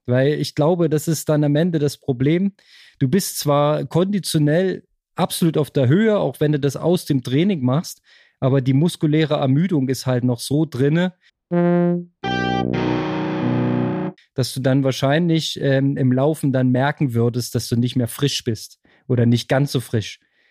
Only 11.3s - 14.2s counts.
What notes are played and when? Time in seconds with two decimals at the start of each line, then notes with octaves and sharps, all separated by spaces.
11.52 F3
12.24 B1 G4 G5
12.74 D#3 F#3
13.40 B2